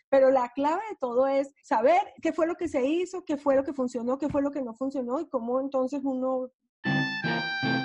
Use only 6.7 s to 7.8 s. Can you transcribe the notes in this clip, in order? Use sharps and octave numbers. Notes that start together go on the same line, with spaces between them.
D3 G3 C4 E4 A5
E3 A#3 F4 A#4 G5
C3 E3 A3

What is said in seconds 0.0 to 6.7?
Pero la clave de todo es saber qué fue lo que se hizo, qué fue lo que funcionó, qué fue lo que no funcionó y cómo entonces uno